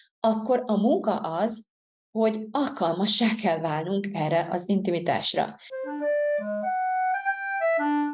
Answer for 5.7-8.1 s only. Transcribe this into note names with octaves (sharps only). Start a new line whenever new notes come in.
C5
D4
D5
G#3
F#5
G5
G5
E5
D4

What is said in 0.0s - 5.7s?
akkor a munka az, hogy alkalmassá kell válnunk erre az intimitásra.